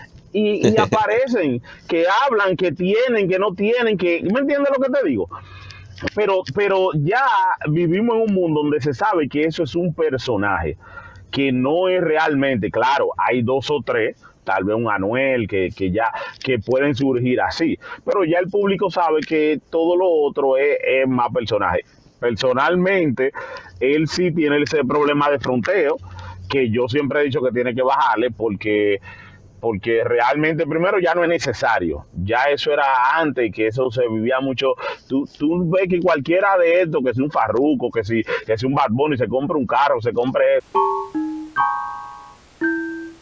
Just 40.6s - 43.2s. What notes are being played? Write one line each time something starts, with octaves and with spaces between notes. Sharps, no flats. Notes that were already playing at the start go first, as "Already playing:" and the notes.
G4 A5 A#5 C#6
D#4
G#5 A#5 B5 C#6 D#6 G6
E4 G6